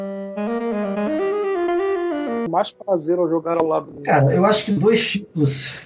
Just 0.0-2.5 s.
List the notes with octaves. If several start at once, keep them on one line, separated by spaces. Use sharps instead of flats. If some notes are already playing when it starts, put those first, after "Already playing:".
Already playing: G3
G#3
A#3
A#3
G#3
G3
G#3
D#4
G4
G#4
G4
F4
F4
G4
F4
D4
A#3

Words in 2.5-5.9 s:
mais prazer ao jogar ao lado dele? Cara, eu acho que dois títulos